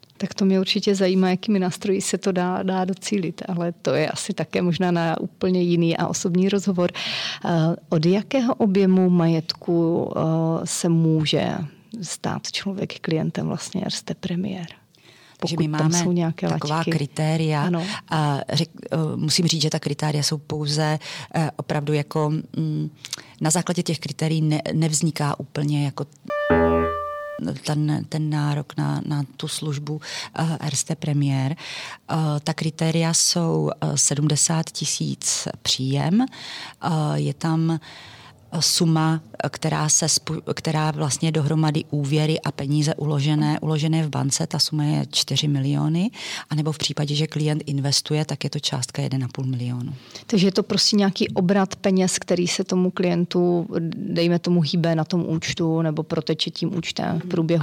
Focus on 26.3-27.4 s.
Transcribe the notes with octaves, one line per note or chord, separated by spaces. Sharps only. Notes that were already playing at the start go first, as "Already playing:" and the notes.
Already playing: D5
E2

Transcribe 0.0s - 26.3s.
Tak to mě určitě zajímá, jakými nástroji se to dá, dá docílit, ale to je asi také možná na úplně jiný a osobní rozhovor. Od jakého objemu majetku se může stát člověk klientem vlastně Erste Premier? Takže my máme jsou nějaké taková lačky. kritéria. Ano. A řek, uh, musím říct, že ta kritéria jsou pouze uh, opravdu jako um, na základě těch kritérií ne, nevzniká úplně jako